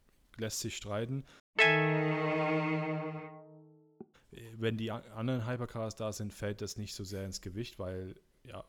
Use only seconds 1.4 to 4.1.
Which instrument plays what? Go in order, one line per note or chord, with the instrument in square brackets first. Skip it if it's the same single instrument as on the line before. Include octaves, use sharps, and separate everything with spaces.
[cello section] D#3 [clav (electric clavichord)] A4 E5 G#5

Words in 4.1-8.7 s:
Wenn die anderen Hypercars da sind, fällt das nicht so sehr ins Gewicht, weil, ja,